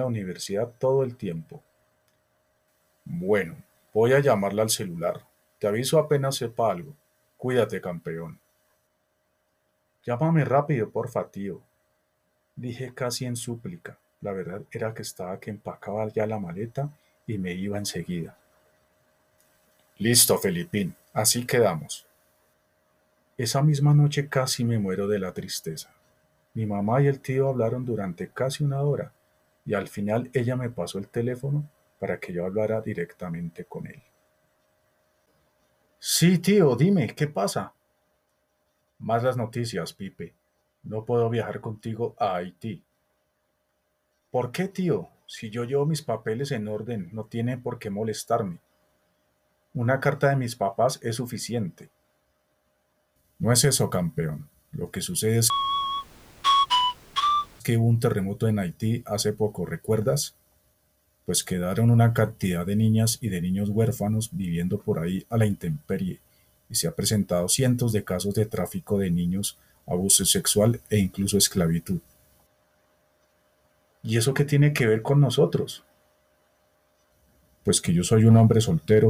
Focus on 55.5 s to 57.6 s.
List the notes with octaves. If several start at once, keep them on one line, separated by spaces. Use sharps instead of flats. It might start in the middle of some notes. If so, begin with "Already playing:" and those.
Already playing: C#6
C#6
B5
C#6
D6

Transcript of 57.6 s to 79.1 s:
que hubo un terremoto en Haití hace poco, ¿recuerdas? Pues quedaron una cantidad de niñas y de niños huérfanos viviendo por ahí a la intemperie, y se ha presentado cientos de casos de tráfico de niños, abuso sexual e incluso esclavitud. ¿Y eso qué tiene que ver con nosotros? Pues que yo soy un hombre soltero,